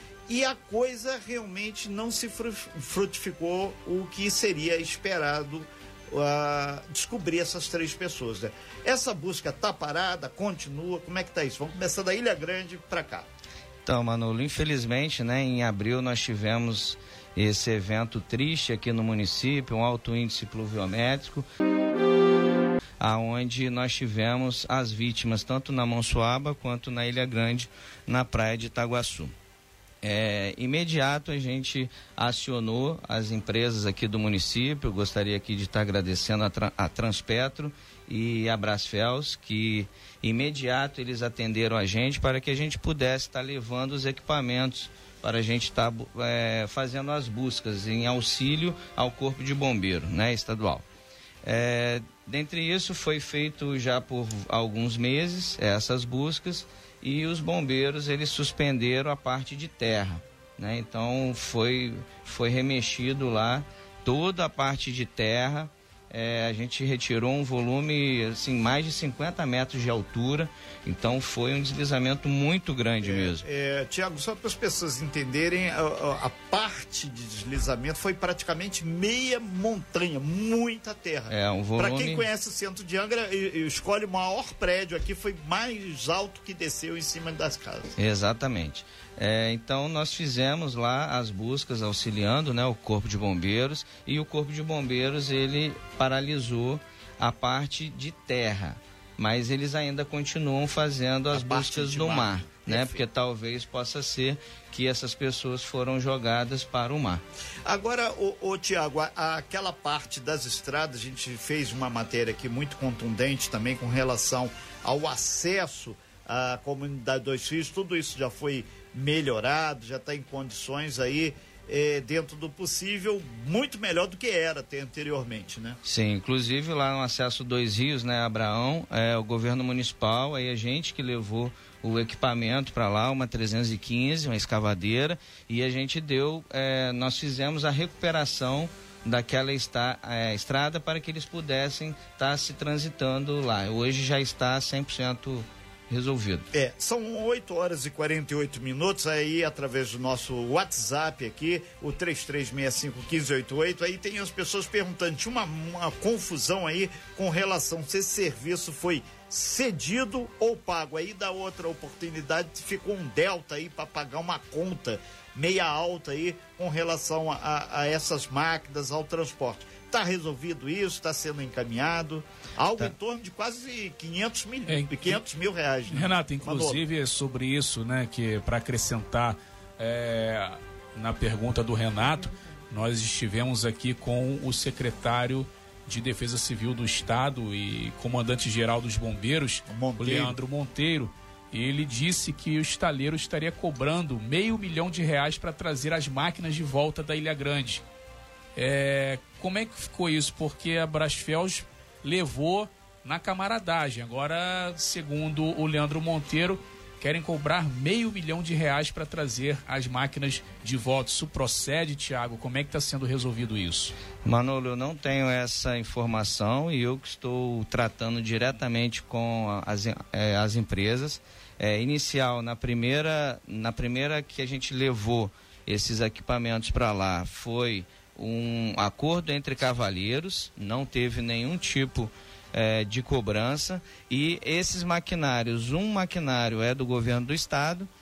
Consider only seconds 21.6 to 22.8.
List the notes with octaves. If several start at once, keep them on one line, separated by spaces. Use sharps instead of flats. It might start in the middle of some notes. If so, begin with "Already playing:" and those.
Already playing: G3 C4 D#4
F3 B3 D4 G4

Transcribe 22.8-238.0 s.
aonde nós tivemos as vítimas tanto na Monsuaba quanto na Ilha Grande, na praia de Itaguaçu. É, imediato a gente acionou as empresas aqui do município, gostaria aqui de estar agradecendo a, a Transpetro e a Brasfels, que imediato eles atenderam a gente para que a gente pudesse estar levando os equipamentos para a gente estar é, fazendo as buscas em auxílio ao corpo de bombeiro, né, estadual. É, dentre isso foi feito já por alguns meses essas buscas e os bombeiros eles suspenderam a parte de terra, né? Então foi foi remexido lá toda a parte de terra é, a gente retirou um volume, assim, mais de 50 metros de altura, então foi um deslizamento muito grande é, mesmo. É, Tiago, só para as pessoas entenderem, a, a, parte de deslizamento foi praticamente meia montanha, muita terra. É, um volume... Para quem conhece o centro de Angra, escolhe o maior prédio aqui, foi mais alto que desceu em cima das casas. Exatamente. É, então nós fizemos lá as buscas auxiliando né, o corpo de bombeiros e o corpo de bombeiros ele paralisou a parte de terra, mas eles ainda continuam fazendo as a buscas no mar, mar né? Porque talvez possa ser que essas pessoas foram jogadas para o mar. Agora, o, o Tiago, aquela parte das estradas, a gente fez uma matéria aqui muito contundente também com relação ao acesso à comunidade Dois Rios, tudo isso já foi melhorado, já está em condições aí é, dentro do possível, muito melhor do que era até anteriormente, né? Sim, inclusive lá no acesso Dois Rios, né, Abraão, é, o governo municipal, aí a gente que levou o equipamento para lá, uma 315, uma escavadeira, e a gente deu, é, nós fizemos a recuperação daquela esta, é, estrada para que eles pudessem estar tá se transitando lá. Hoje já está 100% resolvido. É, são 8 horas e 48 minutos aí através do nosso WhatsApp aqui, o 33651588. Aí tem as pessoas perguntando, tinha uma, uma confusão aí com relação se esse serviço foi cedido ou pago. Aí da outra oportunidade ficou um delta aí para pagar uma conta meia alta aí com relação a, a essas máquinas, ao transporte Está resolvido isso? Está sendo encaminhado? Algo Tá. em torno de quase 500 mil, É, 500 mil reais. né? Renato, inclusive é sobre isso, né, que para acrescentar é, na pergunta do Renato, nós estivemos aqui com o secretário de Defesa Civil do Estado e comandante-geral dos bombeiros, Monteiro. Leandro Monteiro. Ele disse que o estaleiro estaria cobrando meio milhão de reais para trazer as máquinas de volta da Ilha Grande. É, como é que ficou isso? Porque a Brasfels levou na camaradagem. Agora, segundo o Leandro Monteiro, querem cobrar meio milhão de reais para trazer as máquinas de volta. Isso procede, Tiago? Como é que está sendo resolvido isso? Manolo, eu não tenho essa informação e eu que estou tratando diretamente com as, eh, as empresas. É, inicial, na primeira, na primeira que a gente levou esses equipamentos para lá, foi um acordo entre cavalheiros, não teve nenhum tipo eh, de cobrança e esses maquinários, um maquinário é do governo do estado